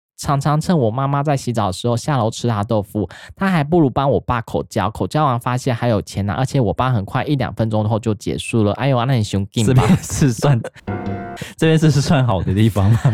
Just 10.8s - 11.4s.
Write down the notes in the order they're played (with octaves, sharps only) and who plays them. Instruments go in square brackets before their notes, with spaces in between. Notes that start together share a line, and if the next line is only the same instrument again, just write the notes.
[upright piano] C2 A#2 F3 A#3 F4 [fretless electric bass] G2
[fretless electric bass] G2